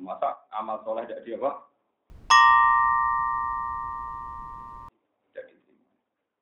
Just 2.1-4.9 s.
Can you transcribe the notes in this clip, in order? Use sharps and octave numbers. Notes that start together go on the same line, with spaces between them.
A#5 C6 D6 A#6